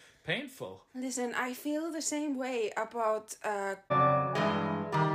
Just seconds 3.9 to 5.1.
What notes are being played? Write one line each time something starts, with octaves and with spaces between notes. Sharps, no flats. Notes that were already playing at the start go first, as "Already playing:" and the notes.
Already playing: F2 C#3 F#3 D5
G2 E3 G#3
D#3 G3